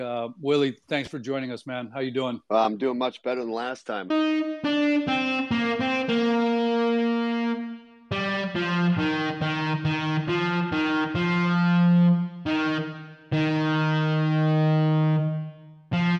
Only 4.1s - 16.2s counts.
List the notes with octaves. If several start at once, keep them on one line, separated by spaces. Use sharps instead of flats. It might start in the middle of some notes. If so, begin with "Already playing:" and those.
Already playing: D#4
D4
C4
A#3
C4
A#3
G3
F3
D#3
D#3
D#3
F3
D#3
F3
D#3
D#3
F3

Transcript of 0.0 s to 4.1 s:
Uh, Willie, thanks for joining us, man. How you doing? Well, I'm doing much better than last time.